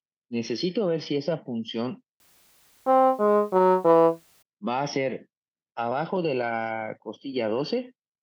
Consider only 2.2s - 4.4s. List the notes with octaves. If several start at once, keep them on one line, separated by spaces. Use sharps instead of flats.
C4
G#3
F#3
E3